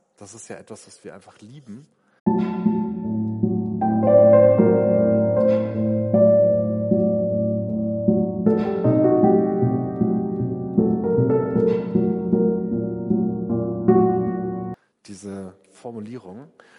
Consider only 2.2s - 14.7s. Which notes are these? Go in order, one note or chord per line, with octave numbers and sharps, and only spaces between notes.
F#3 A5
F#3
A2
F#3
A2 G5
C5
D5
A2
C5
F#3 A#4
A2
A2 C5
A2
F#3 D5
A2
F#3
A2
A2
F#3
F#3 A4
G4
C3 D#4
F#4
F#3 G4
C3
F#3
C3
F#3 A4
A#4
C3
A4
F#3 A#4
F#3
F#3 A#4
A#2
F#3
A#2
F#3 F#4
A#2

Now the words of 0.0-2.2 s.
Das ist ja etwas, was wir einfach lieben,